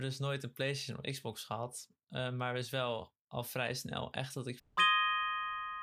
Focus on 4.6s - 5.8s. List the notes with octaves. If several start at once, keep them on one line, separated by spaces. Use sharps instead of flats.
C6 D#6 G#6 A#6 D#7 G7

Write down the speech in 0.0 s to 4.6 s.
dus nooit een PlayStation of Xbox gehad. Uh, maar dus wel al vrij snel echt dat ik